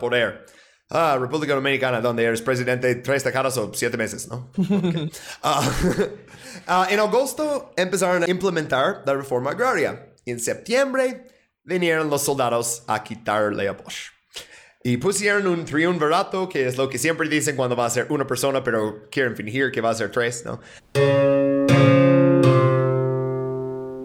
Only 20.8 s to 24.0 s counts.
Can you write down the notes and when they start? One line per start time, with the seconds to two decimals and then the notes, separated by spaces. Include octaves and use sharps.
20.95 C#3
21.69 C#3 F3
22.43 C3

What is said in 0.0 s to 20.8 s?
poder. Ah, República Dominicana, donde eres presidente tres décadas o siete meses, ¿no? Ah, ah, en agosto empezaron a implementar la reforma agraria. En septiembre vinieron los soldados a quitarle a Bosch. Y pusieron un triunvirato, que es lo que siempre dicen cuando va a ser una persona, pero quieren fingir que va a ser tres, ¿no?